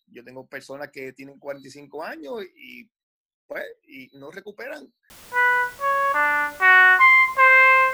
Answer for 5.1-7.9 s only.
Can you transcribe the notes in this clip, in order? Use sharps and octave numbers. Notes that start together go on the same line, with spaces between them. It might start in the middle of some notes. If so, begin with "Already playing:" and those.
B4
C#5
D4
F#4
C6
C5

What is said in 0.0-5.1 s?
Yo tengo personas que tienen 45 años y, pues, y no recuperan